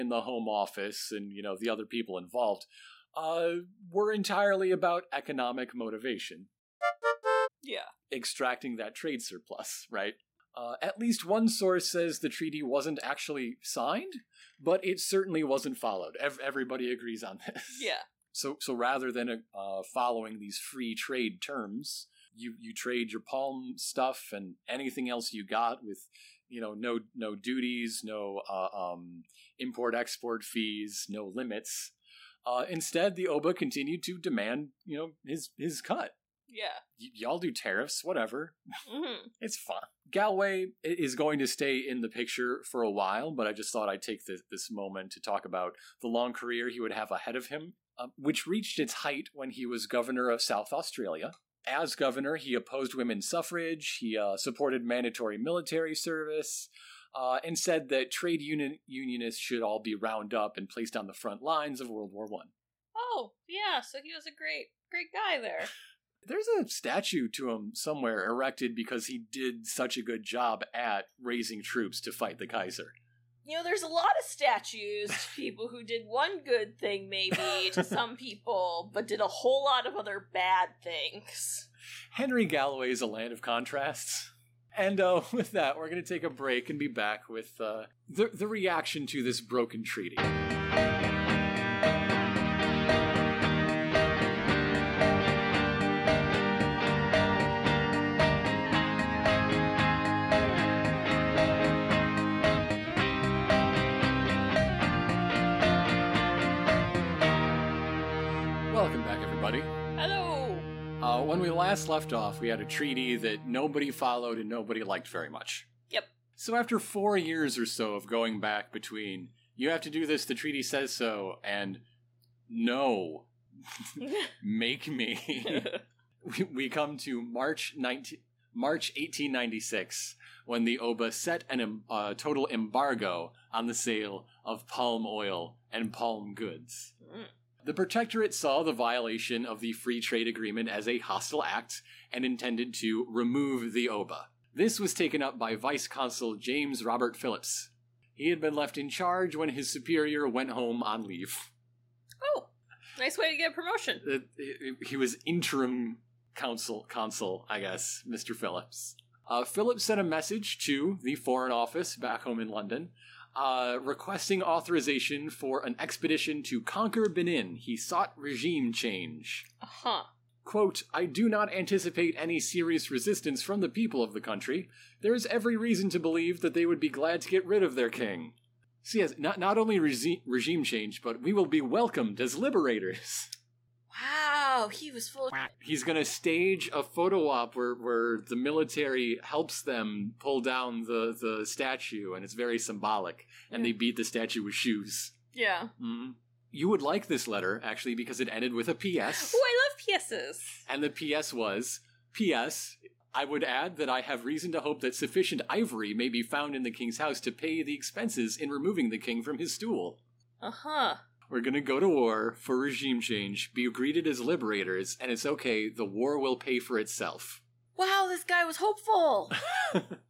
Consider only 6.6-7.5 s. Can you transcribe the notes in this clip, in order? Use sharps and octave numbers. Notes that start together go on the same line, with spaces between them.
D5 F5
A#4 D5
A4 C5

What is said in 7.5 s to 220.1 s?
Yeah. extracting that trade surplus. Right. Uh, at least one source says the treaty wasn't actually signed, but it certainly wasn't followed. Ev- everybody agrees on this. Yeah. So, so rather than uh, following these free trade terms, you you trade your palm stuff and anything else you got with, you know, no no duties, no uh, um, import export fees, no limits. Uh, instead, the Oba continued to demand, you know, his his cut. Yeah. Y- y'all do tariffs, whatever. hmm It's fun. Galway is going to stay in the picture for a while, but I just thought I'd take this, this moment to talk about the long career he would have ahead of him, uh, which reached its height when he was governor of South Australia. As governor, he opposed women's suffrage, he uh, supported mandatory military service, uh, and said that trade union- unionists should all be round up and placed on the front lines of World War One. Oh, yeah. So he was a great, great guy there. There's a statue to him somewhere erected because he did such a good job at raising troops to fight the Kaiser. You know, there's a lot of statues to people who did one good thing, maybe, to some people, but did a whole lot of other bad things. Henry Galloway is a land of contrasts. And uh, with that, we're going to take a break and be back with uh, the, the reaction to this broken treaty. Last left off, we had a treaty that nobody followed and nobody liked very much. Yep. So after four years or so of going back between you have to do this, the treaty says so, and no, make me, we, we come to March 19, March 1896 when the Oba set a em- uh, total embargo on the sale of palm oil and palm goods. Mm. The Protectorate saw the violation of the Free Trade Agreement as a hostile act and intended to remove the Oba. This was taken up by Vice Consul James Robert Phillips. He had been left in charge when his superior went home on leave. oh, nice way to get a promotion. Uh, He was interim consul, consul, I guess, Mr. Phillips. Uh, Phillips sent a message to the Foreign Office back home in London, uh, requesting authorization for an expedition to conquer Benin. He sought regime change. Uh huh. Quote, I do not anticipate any serious resistance from the people of the country. There is every reason to believe that they would be glad to get rid of their king. So yes, not, not only regi- regime change, but we will be welcomed as liberators. Wow, he was full. He's gonna stage a photo op where, where the military helps them pull down the, the statue, and it's very symbolic. And they beat the statue with shoes. yeah. Mhm. You would like this letter, actually, because it ended with a PS. Oh, I love PSs. And the PS was P.S. I would add that I have reason to hope that sufficient ivory may be found in the king's house to pay the expenses in removing the king from his stool. Uh huh. We're gonna go to war for regime change, be greeted as liberators, and it's okay, the war will pay for itself. Wow, this guy was hopeful.